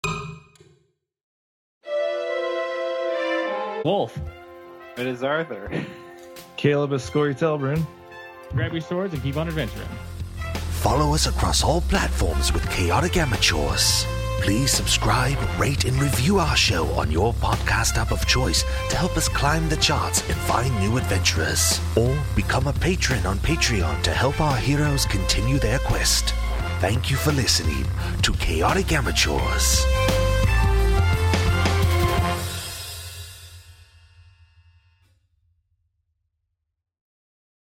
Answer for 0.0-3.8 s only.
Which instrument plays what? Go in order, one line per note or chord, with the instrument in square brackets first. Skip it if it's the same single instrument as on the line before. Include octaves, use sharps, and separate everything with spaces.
[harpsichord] D#6
[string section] F4 B4 E5 [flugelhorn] D5
[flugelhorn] C5
[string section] E4 D5 F5
G3 G#3 A4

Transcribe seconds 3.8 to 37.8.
Wolf. It is Arthur. Caleb is Scory Telbrun. Grab your swords and keep on adventuring. Follow us across all platforms with Chaotic Amateurs. Please subscribe, rate, and review our show on your podcast app of choice to help us climb the charts and find new adventurers. Or become a patron on Patreon to help our heroes continue their quest. Thank you for listening to Chaotic Amateurs.